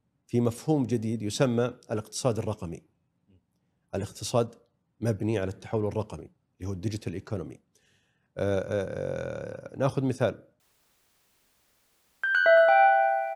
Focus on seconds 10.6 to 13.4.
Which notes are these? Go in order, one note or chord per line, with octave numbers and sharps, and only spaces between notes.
G6
F#6
E5
F#6
G5